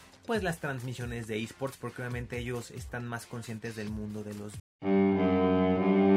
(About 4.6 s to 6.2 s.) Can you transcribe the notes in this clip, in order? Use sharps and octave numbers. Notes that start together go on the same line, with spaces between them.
G2
F#2
G2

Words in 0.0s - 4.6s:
pues las transmisiones de esports porque obviamente ellos están más conscientes del mundo de los